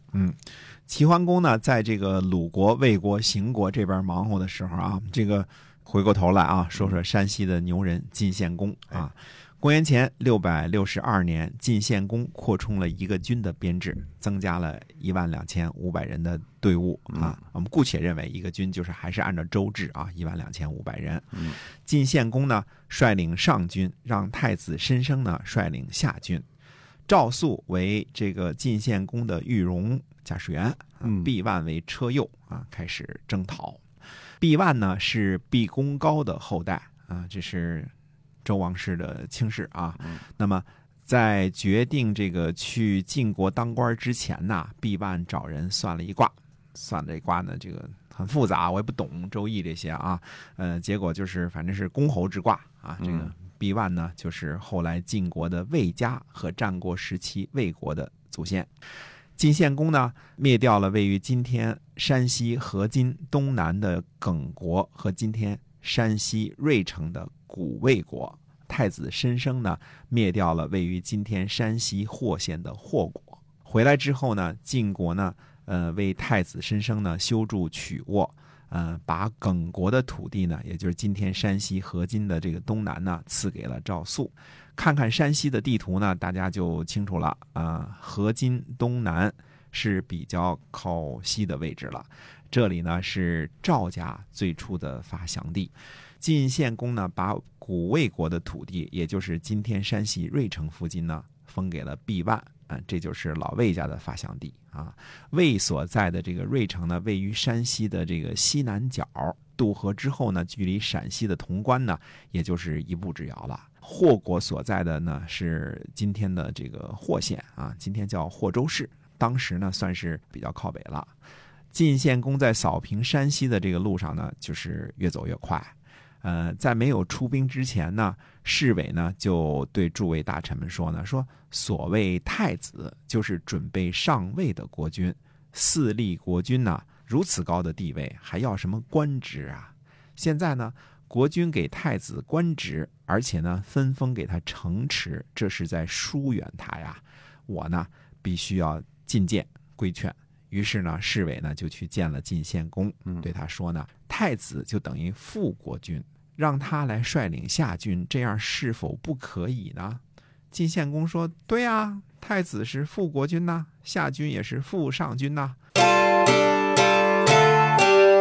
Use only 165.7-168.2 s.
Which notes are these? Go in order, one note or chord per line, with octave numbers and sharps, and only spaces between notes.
G3 F4 A4
G3 D4 A4
G3 F4 A4
D3 A3 F4 A4
G3 D4 G4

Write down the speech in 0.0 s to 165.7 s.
嗯，齐桓公呢，在这个鲁国、魏国、邢国这边忙活的时候啊，这个回过头来啊，说说山西的牛人晋献公啊。公元前六百六十二年，晋献公扩充了一个军的编制，增加了一万两千五百人的队伍啊。我们姑且认为一个军就是还是按照周制啊，一万两千五百人。晋献公呢率领上军，让太子申生呢率领下军。赵肃为这个晋献公的御戎驾驶员，毕万为车右啊，开始征讨。毕万呢是毕公高的后代啊，这是。周王室的轻视啊，那么在决定这个去晋国当官之前呢，毕万找人算了一卦，算这卦呢，这个很复杂，我也不懂周易这些啊，呃，结果就是反正是公侯之卦啊，这个毕万呢，就是后来晋国的魏家和战国时期魏国的祖先。晋献公呢，灭掉了位于今天山西河津东南的耿国和今天山西芮城的。古魏国太子申生呢，灭掉了位于今天山西霍县的霍国。回来之后呢，晋国呢，呃，为太子申生呢修筑曲沃，呃，把耿国的土地呢，也就是今天山西河津的这个东南呢，赐给了赵肃。看看山西的地图呢，大家就清楚了啊，河津东南是比较靠西的位置了。这里呢是赵家最初的发祥地。晋献公呢，把古魏国的土地，也就是今天山西芮城附近呢，封给了毕万，啊，这就是老魏家的发祥地啊。魏所在的这个芮城呢，位于山西的这个西南角，渡河之后呢，距离陕西的潼关呢，也就是一步之遥了。霍国所在的呢，是今天的这个霍县啊，今天叫霍州市，当时呢，算是比较靠北了。晋献公在扫平山西的这个路上呢，就是越走越快。呃，在没有出兵之前呢，侍卫呢就对诸位大臣们说呢，说所谓太子就是准备上位的国君，四立国君呢如此高的地位，还要什么官职啊？现在呢，国君给太子官职，而且呢分封给他城池，这是在疏远他呀。我呢必须要进谏规劝。于是呢，侍卫呢就去见了晋献公，对他说呢，太子就等于副国君。让他来率领下军，这样是否不可以呢？晋献公说：“对呀，太子是副国君呐，下军也是副上军呐。